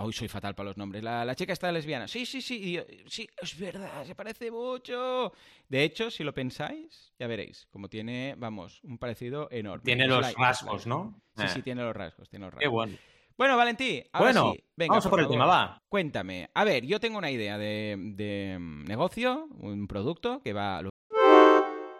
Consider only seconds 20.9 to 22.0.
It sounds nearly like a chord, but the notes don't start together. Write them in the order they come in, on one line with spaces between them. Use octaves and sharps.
A4 C5 G4 D#4 F#4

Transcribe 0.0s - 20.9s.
Hoy soy fatal para los nombres. La, la chica esta lesbiana. Sí, sí, sí. yo, sí, es verdad, se parece mucho. De hecho, si lo pensáis, ya veréis, como tiene, vamos, un parecido enorme. Tiene Es los rasgos, ¿no? Sí, Eh. sí, tiene los rasgos, tiene los rasgos. Qué bueno. Bueno, Valentí, ahora Bueno, sí. Venga, vamos a por el favor, tema, va. Cuéntame. A ver, yo tengo una idea de, de, mm, negocio, un producto que va, lo